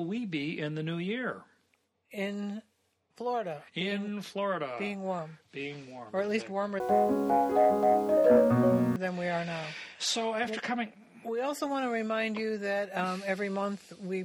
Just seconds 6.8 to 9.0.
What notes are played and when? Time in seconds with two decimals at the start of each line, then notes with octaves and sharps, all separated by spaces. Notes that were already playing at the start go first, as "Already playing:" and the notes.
Already playing: F#4 B4
6.89 G#3 D#5 F#5
7.09 C#4
7.29 B4 F5 G#5
7.49 G#4
7.56 D#5 F#5
7.70 G#3
7.83 D#5 F#5
7.90 D#4
8.09 D#4 D#5
8.17 C#5
8.24 B4 D#5
8.30 A#3
8.37 C#5
8.50 B2
8.63 C#5
8.70 F#3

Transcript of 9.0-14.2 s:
than we are now. So after coming. We also want to remind you that um, every month we